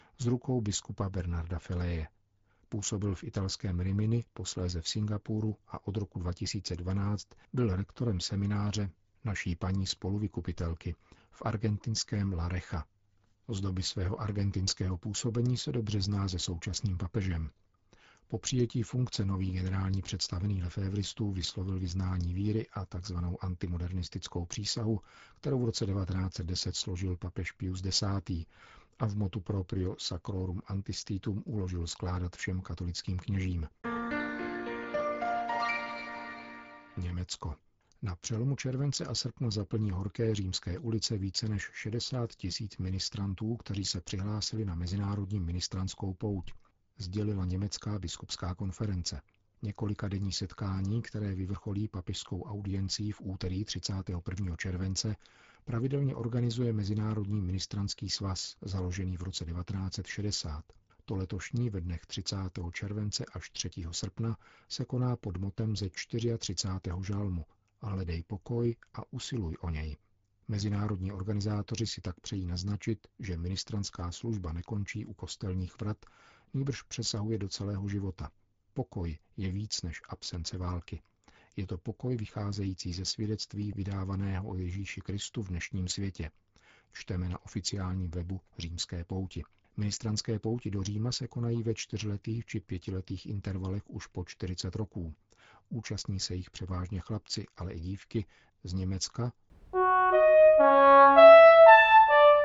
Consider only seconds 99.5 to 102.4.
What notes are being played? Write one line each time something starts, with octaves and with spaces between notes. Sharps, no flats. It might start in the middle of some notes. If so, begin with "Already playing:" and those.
F#4
D#5
C#4
E5
A5
D5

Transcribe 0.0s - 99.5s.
z rukou biskupa Bernarda Feleje. Působil v italském Rimini, posléze v Singapuru a od roku 2012 byl rektorem semináře naší paní spoluvykupitelky v argentinském La Recha. Z doby svého argentinského působení se dobře zná se současným papežem. Po funkce nový generální představený lefévristů vyslovil vyznání víry a tzv. antimodernistickou přísahu, kterou v roce 1910 složil papež Pius X. a v motu proprio Sacrorum Antistitum uložil skládat všem katolickým kněžím. Německo. Na přelomu července a srpna zaplní horké římské ulice více než 60 tisíc ministrantů, kteří se přihlásili na mezinárodní ministranskou pouť sdělila německá biskupská konference. Několika denní setkání, které vyvrcholí papežskou audiencí v úterý 31. července, pravidelně organizuje Mezinárodní ministranský svaz, založený v roce 1960. To letošní ve dnech 30. července až 3. srpna se koná pod motem ze 34. žalmu Hledej pokoj a usiluj o něj. Mezinárodní organizátoři si tak přejí naznačit, že ministranská služba nekončí u kostelních vrat, nýbrž přesahuje do celého života. Pokoj je víc než absence války. Je to pokoj vycházející ze svědectví vydávaného o Ježíši Kristu v dnešním světě. Čteme na oficiálním webu Římské pouti. Ministranské pouti do Říma se konají ve čtyřletých či pětiletých intervalech už po 40 roků. Účastní se jich převážně chlapci, ale i dívky z Německa,